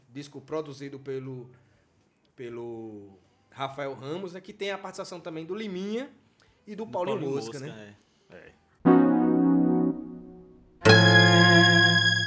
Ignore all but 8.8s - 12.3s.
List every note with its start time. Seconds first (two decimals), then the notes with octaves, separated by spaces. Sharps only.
8.85 F3 B3 C#4 D#4 F#4
10.85 A2 F3 F4 G#5 G#6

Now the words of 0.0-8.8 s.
Disco produzido pelo, pelo Rafael Ramos, né? Que tem a participação também do Liminha e do, Do Paulinho, Paulinho Mosca, né? É. é.